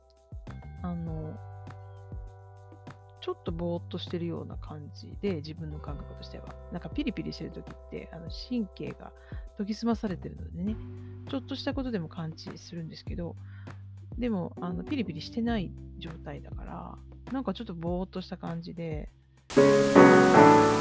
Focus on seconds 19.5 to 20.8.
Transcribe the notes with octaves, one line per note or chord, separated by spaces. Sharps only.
C#3 G#3 C#4
C#2 C#3 F#3 B3 F#4
A2 E3 A3 D4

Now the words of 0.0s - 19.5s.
あのちょっとぼーっとしてるような感じで、自分の感覚としては。なんかピリピリしてる時って、あの神経が研ぎ澄まされてるのでね、ちょっとしたことでも感知するんですけど、でも、あのピリピリしてない状態だから、なんかちょっとぼーっとした感じで、